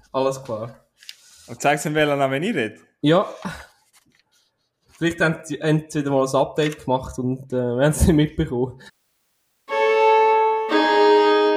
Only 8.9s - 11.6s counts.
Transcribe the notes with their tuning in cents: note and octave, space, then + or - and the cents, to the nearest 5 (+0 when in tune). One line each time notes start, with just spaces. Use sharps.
A4 +0 C#5 +0
D#4 +0 G#4 +0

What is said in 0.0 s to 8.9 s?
Alles klar. Und zeigt es Welle an, wenn ich rede? Ja. Vielleicht haben sie, wieder mal ein Update gemacht und äh, wir haben es nicht mitbekommen.